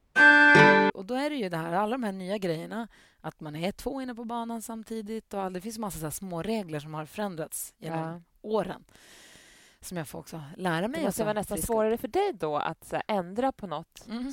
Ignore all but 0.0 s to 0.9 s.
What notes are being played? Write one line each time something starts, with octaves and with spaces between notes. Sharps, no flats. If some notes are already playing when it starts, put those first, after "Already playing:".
D4 G6
G3 A4 B5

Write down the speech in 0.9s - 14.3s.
Och då är det ju det här, alla de här nya grejerna, att man är två inne på banan samtidigt och all, det finns massa så små regler som har förändrats genom Ja. åren. Som jag får också lära mig. Det måste vara nästan svårare för dig då att så här, ändra på något Mhm.